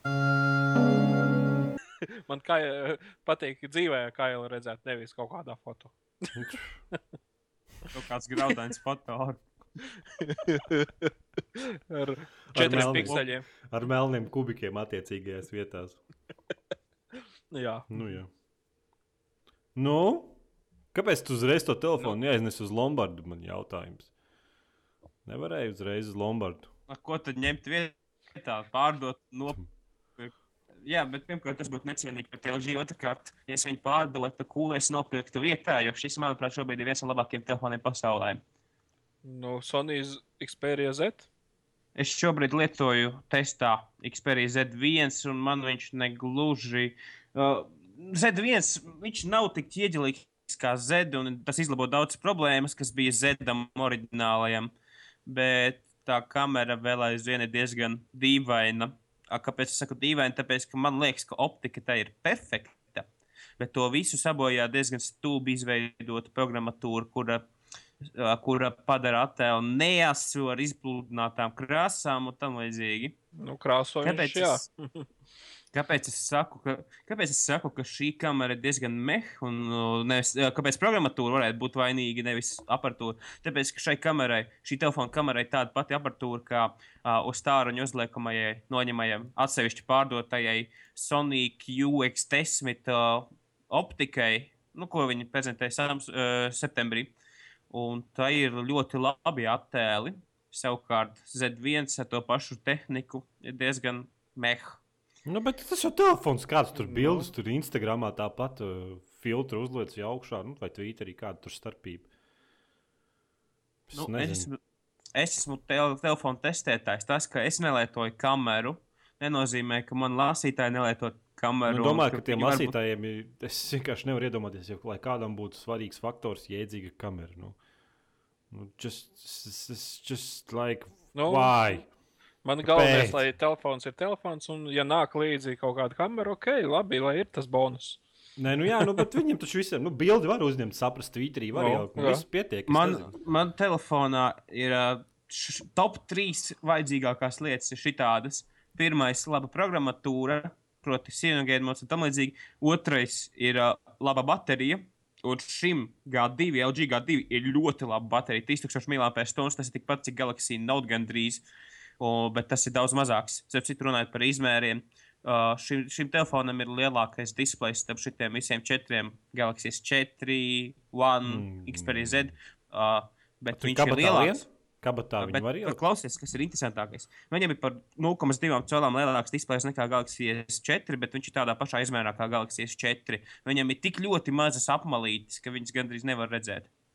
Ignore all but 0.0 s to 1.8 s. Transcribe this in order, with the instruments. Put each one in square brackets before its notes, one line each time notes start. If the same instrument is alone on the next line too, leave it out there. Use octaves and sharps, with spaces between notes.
[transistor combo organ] C#3 [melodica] F5
[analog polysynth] G#3 B3 D4